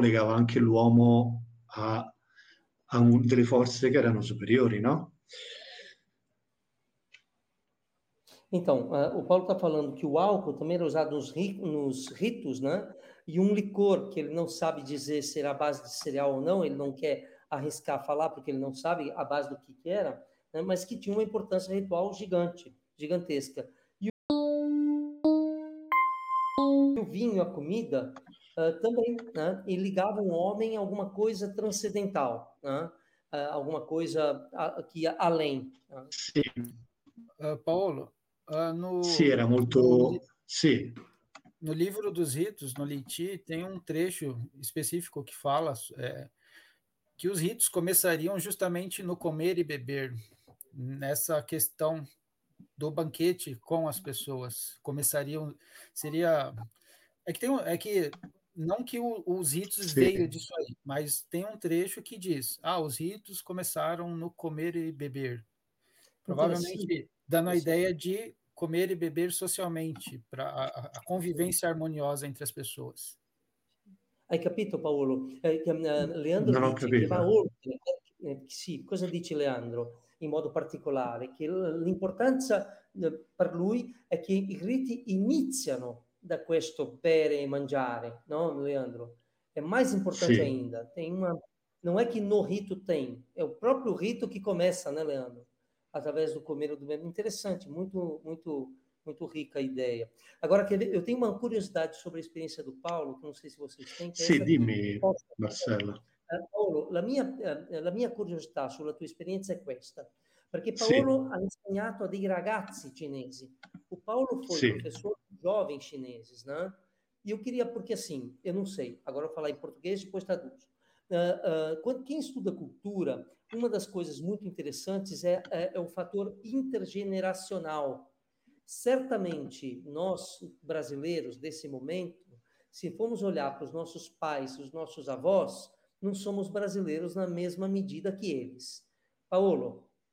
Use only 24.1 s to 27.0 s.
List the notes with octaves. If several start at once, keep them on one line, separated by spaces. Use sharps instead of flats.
D4
D#4
C6
C#4